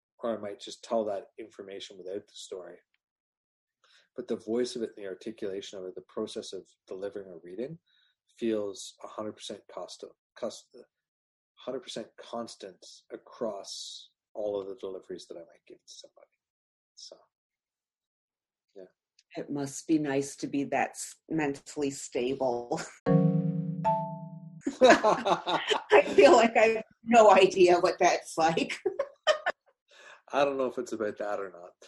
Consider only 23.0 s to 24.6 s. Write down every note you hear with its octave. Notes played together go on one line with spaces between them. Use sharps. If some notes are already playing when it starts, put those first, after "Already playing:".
D#3 E3 F#3 C#4 A#4 C5
E5 A5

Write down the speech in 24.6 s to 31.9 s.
I feel like I have no idea what that's like. I don't know if it's about that or not.